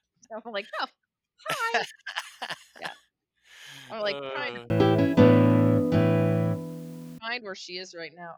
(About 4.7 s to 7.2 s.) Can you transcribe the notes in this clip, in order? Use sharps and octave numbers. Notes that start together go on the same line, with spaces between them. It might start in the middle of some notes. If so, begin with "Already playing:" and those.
Already playing: A2 E3
E4 G4
C#4 E4
A2 E3 B3 D4
A2 E3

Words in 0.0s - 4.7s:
I'm like, oh, hi. yeah, I'm like uh, trying to uh.